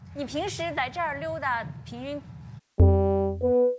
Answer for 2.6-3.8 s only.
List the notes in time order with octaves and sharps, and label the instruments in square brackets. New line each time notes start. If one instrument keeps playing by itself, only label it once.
[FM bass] F2 [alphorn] G3
[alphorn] B3 [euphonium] B4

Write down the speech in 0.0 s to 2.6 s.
你平时来这儿溜达，平均